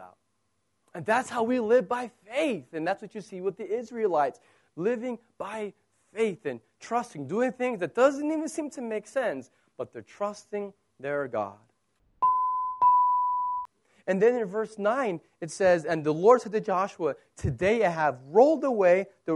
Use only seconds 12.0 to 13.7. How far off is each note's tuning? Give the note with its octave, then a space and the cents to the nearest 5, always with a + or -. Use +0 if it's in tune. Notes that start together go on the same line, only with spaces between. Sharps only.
B5 +40
B5 +10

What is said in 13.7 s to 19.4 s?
And then in verse 9, it says, And the Lord said to Joshua, Today I have rolled away the